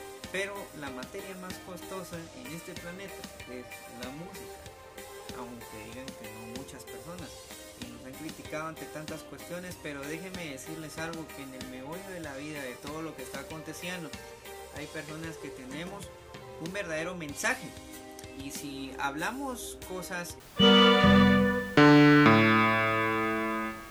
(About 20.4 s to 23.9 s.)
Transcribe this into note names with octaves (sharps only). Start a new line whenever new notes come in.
G3 B3 A#4 D5 F#7
F1 G3 B4 A6
D3
A2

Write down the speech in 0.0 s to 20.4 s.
Pero la materia más costosa en este planeta es la música. Aunque digan que no muchas personas. Y nos han criticado ante tantas cuestiones, pero déjenme decirles algo que en el meollo de la vida, de todo lo que está aconteciendo, hay personas que tenemos un verdadero mensaje. Y si hablamos cosas